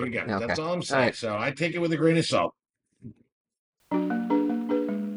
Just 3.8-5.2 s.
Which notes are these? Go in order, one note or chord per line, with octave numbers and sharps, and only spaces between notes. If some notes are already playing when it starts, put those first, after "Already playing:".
F#3 D4 F#4
A#3
D4 G#4 B4
A#3
D4 G#4 B4
G#3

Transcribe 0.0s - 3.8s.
There you go. Okay. That's all I'm saying. right. So I take it with a grain of salt.